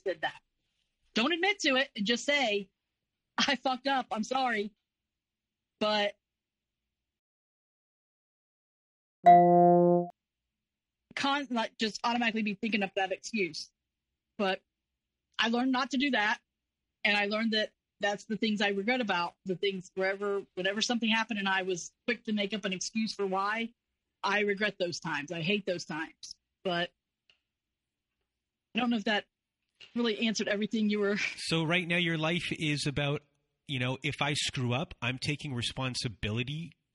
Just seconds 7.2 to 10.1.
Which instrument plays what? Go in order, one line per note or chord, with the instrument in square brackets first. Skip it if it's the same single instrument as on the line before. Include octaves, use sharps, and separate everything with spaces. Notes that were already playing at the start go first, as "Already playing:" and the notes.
[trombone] F3 [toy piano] F5